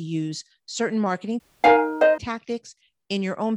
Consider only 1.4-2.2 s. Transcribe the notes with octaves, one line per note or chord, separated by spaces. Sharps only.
D#4 A#4 F5 G#5
C5 D#5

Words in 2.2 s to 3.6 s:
tactics in your own